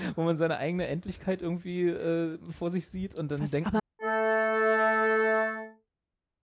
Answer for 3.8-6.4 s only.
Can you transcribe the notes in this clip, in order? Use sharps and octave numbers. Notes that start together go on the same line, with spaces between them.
A3 A4